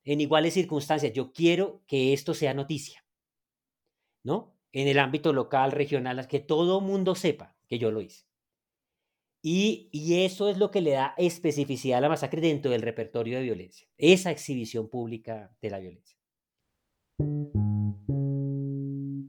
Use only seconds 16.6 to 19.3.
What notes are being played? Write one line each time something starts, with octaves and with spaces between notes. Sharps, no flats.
D3
G#2
C#3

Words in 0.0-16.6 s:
En iguales circunstancias. Yo quiero que esto sea noticia, ¿no? En el ámbito local, regional, que todo mundo sepa que yo lo hice. Y, eso es lo que le da especificidad a la masacre dentro del repertorio de violencia, esa exhibición pública de la violencia.